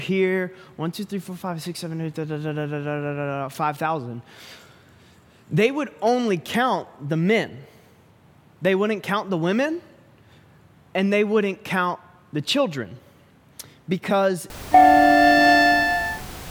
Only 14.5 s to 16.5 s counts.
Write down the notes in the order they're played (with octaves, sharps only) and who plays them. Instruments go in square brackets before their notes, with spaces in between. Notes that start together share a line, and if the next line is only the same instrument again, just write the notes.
[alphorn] D4 [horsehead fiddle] F5 [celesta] F#5 [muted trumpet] A5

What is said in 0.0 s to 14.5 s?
here. One, two, three, four, five, six, seven, eight, da, da, da, da, da, da, da, da, 5,000. They would only count the men. They wouldn't count the women, and they wouldn't count the children. Because